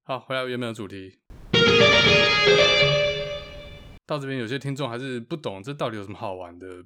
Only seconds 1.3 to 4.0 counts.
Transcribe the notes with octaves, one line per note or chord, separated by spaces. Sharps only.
A#4
G#4
D5
A#4
G#4
C5
D5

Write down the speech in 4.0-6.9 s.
到这边有些听众还是不懂这到底有什么好玩的？